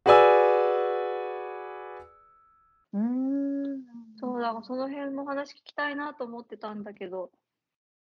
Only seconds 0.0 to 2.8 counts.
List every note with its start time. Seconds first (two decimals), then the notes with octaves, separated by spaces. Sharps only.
0.06 F#4 G#4 B4 D5 G#5 E6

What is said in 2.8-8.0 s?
うん。そう、だからその辺の話聞きたいなと思ってたんだけど、